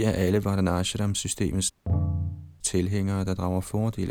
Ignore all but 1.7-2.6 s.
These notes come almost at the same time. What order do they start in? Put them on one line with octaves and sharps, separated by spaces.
F2 G#2 D3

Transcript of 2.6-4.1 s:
tilhængere, der drager fordel